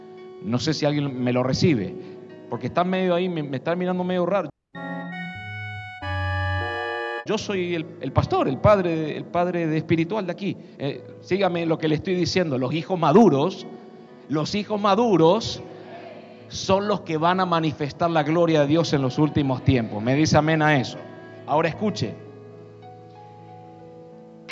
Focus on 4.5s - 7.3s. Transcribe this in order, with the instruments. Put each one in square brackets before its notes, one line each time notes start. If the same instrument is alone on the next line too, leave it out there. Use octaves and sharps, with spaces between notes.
[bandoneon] C3 C#4 [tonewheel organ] F3 A#6
[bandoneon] F#5
[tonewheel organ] G#2
[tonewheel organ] F#2 D4 [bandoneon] D5 G#5 B5
[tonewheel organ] F4 A#4 F#5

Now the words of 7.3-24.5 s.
Yo soy el, pastor, el padre, el padre de espiritual de aquí. Eh, sígame lo que le estoy diciendo. Los hijos maduros, los hijos maduros son los que van a manifestar la gloria de Dios en los últimos tiempos. Me dice amén a eso. Ahora escuche